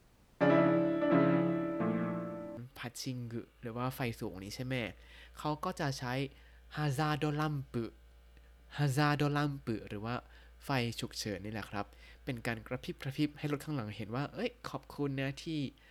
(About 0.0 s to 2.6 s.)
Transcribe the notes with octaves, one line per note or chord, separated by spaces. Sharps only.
C#3 F3 C#4 D4
E4
D4
D4
C#3 F3 C#4 E4
A#2 F3 A3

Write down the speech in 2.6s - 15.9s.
พัดชิงกึหรือว่าไฟสูงนี้ใช่ไหมเขาก็จะใช้ฮาซาโดลัมปุฮาซาโดลัมปุหรือว่าไฟฉุกเฉินนี่แหละครับเป็นการกระพริบกระพริบให้รถข้างหลังเห็นว่า เอ้ย ขอบคุณนะที่